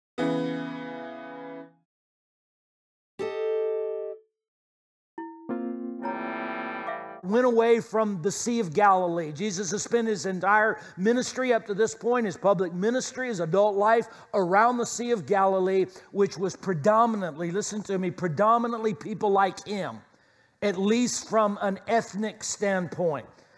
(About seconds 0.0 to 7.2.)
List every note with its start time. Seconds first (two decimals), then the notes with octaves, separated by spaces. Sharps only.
0.18 C#3 E3 B3
3.19 G4 A4 D#5
5.18 E4
5.49 A#3 C4 F4
6.02 A2 E3 G3 E4 C#5 A#5
6.87 E5 F5 D6